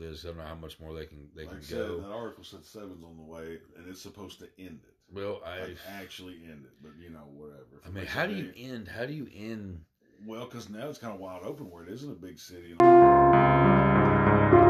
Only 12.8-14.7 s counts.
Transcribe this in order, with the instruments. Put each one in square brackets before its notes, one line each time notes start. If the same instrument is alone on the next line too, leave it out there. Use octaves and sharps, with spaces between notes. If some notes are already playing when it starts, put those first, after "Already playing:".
Already playing: [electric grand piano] C3 [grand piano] F4
[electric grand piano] C#2
C#2
G3
G#2
G#2
[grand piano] F4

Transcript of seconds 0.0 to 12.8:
this. I don't know how much more they can they like can said, go. that article said seven's on the way, and it's supposed to end it. Well, I Like, actually end it. But, you know, whatever. I mean, how do you end? How do you end? Well, because now it's kind of wide open where it isn't a big city and